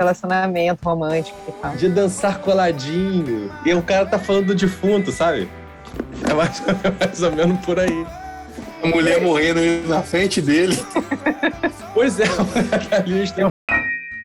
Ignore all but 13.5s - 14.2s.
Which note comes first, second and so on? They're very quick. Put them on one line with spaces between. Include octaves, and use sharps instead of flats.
D#7 A#6 D7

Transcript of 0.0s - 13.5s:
relacionamento romântico e tal. De dançar coladinho. E o cara tá falando do defunto, sabe? É mais, mais ou menos por aí. A mulher morrendo na frente dele. Pois é, eu